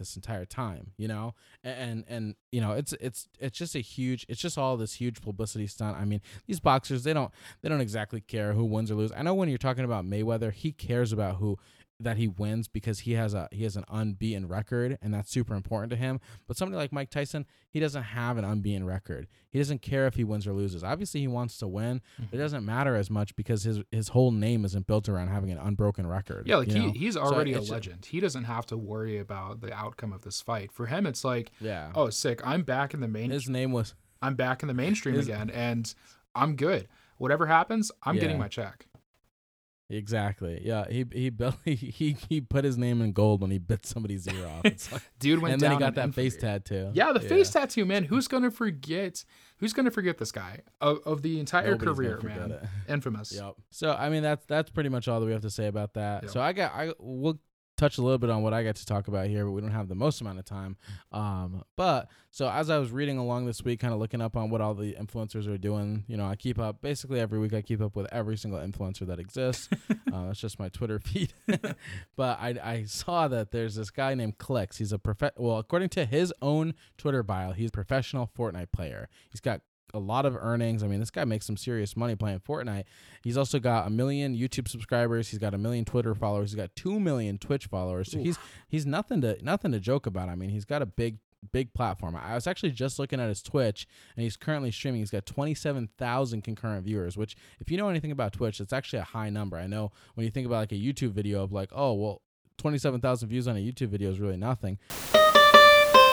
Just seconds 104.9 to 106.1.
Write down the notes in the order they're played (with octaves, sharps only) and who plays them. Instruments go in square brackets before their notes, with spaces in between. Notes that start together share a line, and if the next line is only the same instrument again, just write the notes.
[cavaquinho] D#5
D5
D5
C5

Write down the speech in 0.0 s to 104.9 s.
this entire time, you know, and, and you know it's it's it's just a huge it's just all this huge publicity stunt. I mean, these boxers they don't they don't exactly care who wins or loses. I know when you're talking about Mayweather, he cares about who that he wins because he has a he has an unbeaten record and that's super important to him. But somebody like Mike Tyson, he doesn't have an unbeaten record. He doesn't care if he wins or loses. Obviously, he wants to win, but it mm-hmm. doesn't matter as much because his his whole name isn't built around having an unbroken record. Yeah, like you he, know? he's So already a legend. He doesn't have to worry about the outcome of this fight. For him, it's like, Yeah. oh, sick. I'm back in the main. his name was I'm back in the mainstream his- again, and I'm good. Whatever happens, I'm getting my check. Exactly. Yeah, he he built he he, he put his name in gold when he bit somebody's ear off. It's like, Dude went and then he got that face tattoo. Yeah, the face tattoo, man. Who's gonna forget? Who's gonna forget this guy of, of the entire Nobody's career, man? it. Infamous. Yep. So I mean that's that's pretty much all that we have to say about that. Yep. So I got I we'll touch a little bit on what I got to talk about here, but we don't have the most amount of time. Um, but so as I was reading along this week, kind of looking up on what all the influencers are doing, you know, I keep up basically every week. I keep up with every single influencer that exists. uh, that's just my Twitter feed. but I I saw that there's this guy named Clix. He's a prof. Well, according to his own Twitter bio, he's a professional Fortnite player. He's got a lot of earnings. I mean, this guy makes some serious money playing Fortnite. He's also got a million YouTube subscribers. He's got a million Twitter followers. He's got two million Twitch followers. So he's he's nothing to nothing to joke about. I mean, he's got a big big platform. I was actually just looking at his Twitch, and he's currently streaming. He's got twenty seven thousand concurrent viewers, which, if you know anything about Twitch, it's actually a high number. I know when you think about like a YouTube video of like, oh well. 27,000 views on a YouTube video is really nothing.